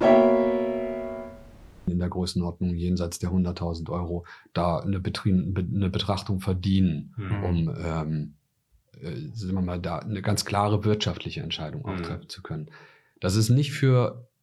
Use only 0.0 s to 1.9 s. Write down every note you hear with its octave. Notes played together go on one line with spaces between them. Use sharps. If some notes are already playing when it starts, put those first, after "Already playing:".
B2 A#3 C#5 E5 G5